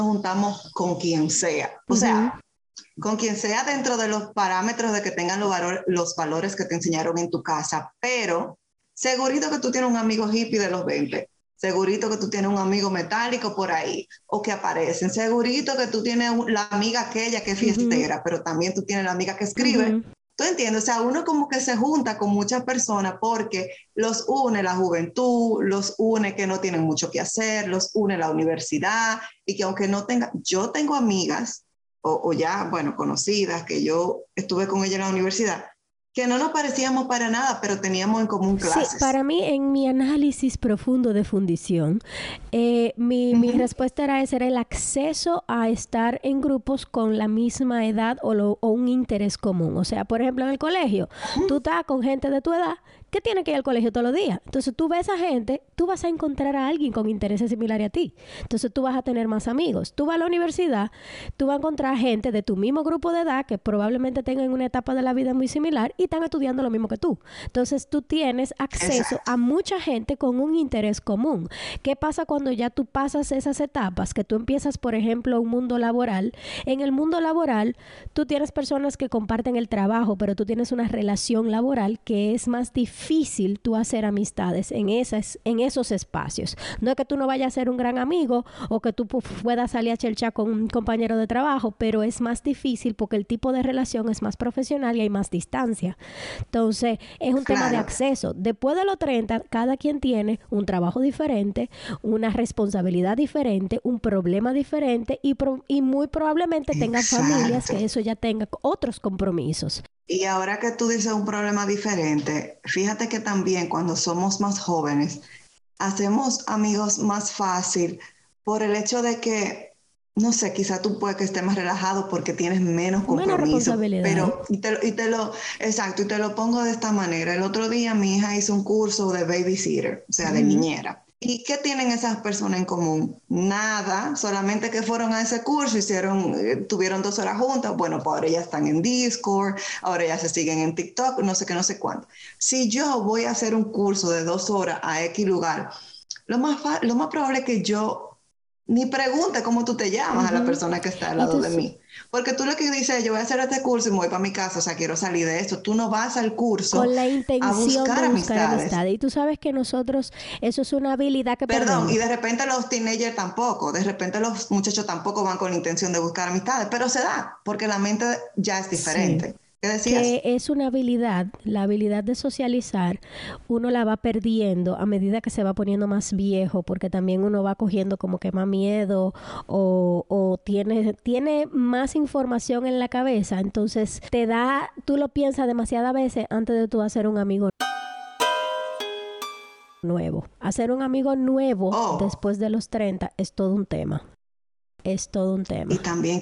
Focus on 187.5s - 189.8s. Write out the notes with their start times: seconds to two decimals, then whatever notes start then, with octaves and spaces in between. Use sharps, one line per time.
187.60 F#5 G5 D#6
188.20 C5 D#5 F5 B5
188.80 G#4
189.22 D6